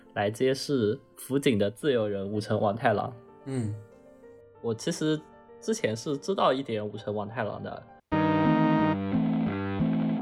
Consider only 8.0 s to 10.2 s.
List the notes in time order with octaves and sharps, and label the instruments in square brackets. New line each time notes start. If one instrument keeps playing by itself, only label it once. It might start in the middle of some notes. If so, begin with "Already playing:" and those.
[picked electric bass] G2 [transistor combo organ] D#3 D#4
[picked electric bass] E3 A3 C4
G2
E3 A3 C4
G2
E3 A3 C4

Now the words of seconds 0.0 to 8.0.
来揭示福井的自由人武城王太郎。嗯，我其实之前是知道一点武城王太郎的。